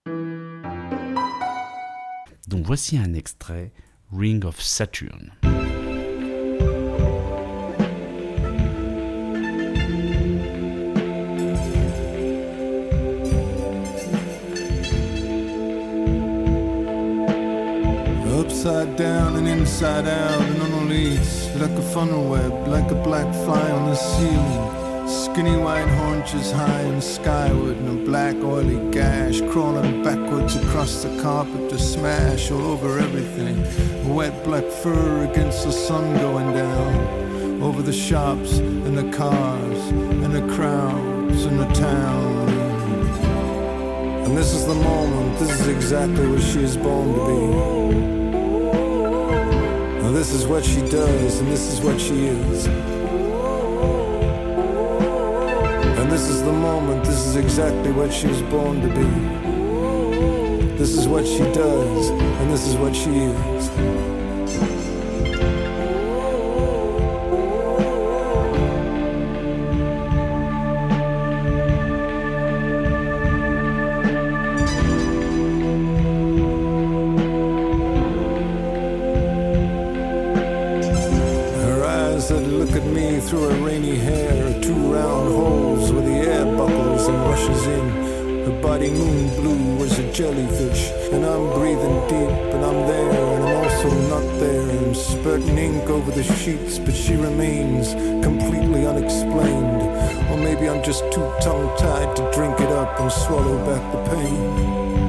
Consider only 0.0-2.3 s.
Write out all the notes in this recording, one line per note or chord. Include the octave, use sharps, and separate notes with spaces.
E3
F2
C4
B5
F#5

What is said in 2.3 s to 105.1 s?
dont voici un extrait Ring of Saturn. Upside down and inside out. And unreleased Like a funnel web, like a black fly on the ceiling. Skinny white haunches high and skyward And a black oily gash crawling backwards across the carpet To smash all over everything. Wet black fur against the sun going down. Over the shops and the cars And the crowds and the town. And this is the moment, this is exactly what she is born to be. This is what she does, and this is what she is. And this is the moment, this is exactly what she was born to be. This is what she does, and this is what she is. Through her rainy hair two round holes where the air buckles and rushes in. Her body moon blue as a jellyfish, and I'm breathing deep, and I'm there, and I'm also not there. I'm spurting ink over the sheets, but she remains completely unexplained. Or maybe I'm just too tongue tied to drink it up and swallow back the pain.